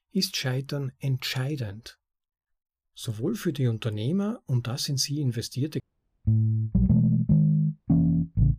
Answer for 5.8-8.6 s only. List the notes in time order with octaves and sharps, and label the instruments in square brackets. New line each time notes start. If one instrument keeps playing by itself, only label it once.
[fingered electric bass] A2
A#1 F#3 G3
B2 E3 G#3 A3
D#3 G#3
F1 E3 A#3 C#4
A1 C#3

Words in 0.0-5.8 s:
ist Scheitern entscheidend. Sowohl für die Unternehmer und das in sie investierte